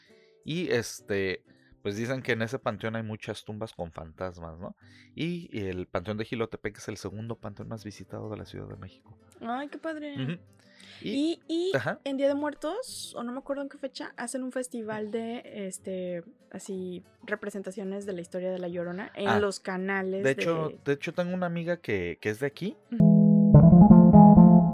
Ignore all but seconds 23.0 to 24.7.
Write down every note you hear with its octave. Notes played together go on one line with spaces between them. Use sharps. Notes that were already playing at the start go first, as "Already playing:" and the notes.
Already playing: E3 G#3
D3
E3
F3
G#3
F3 A3
E3 G#3
F3 A3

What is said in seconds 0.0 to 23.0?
Y este, pues dicen que en ese panteón hay muchas tumbas con fantasmas, ¿no? Y el panteón de Gilotepec es el segundo panteón más visitado de la Ciudad de México. Ay, qué padre. Y, Y, en Día de Muertos, o no me acuerdo en qué fecha, hacen un festival de este así representaciones de la historia de la Llorona en Ah, los canales. de hecho, de hecho tengo una amiga que, que es de aquí,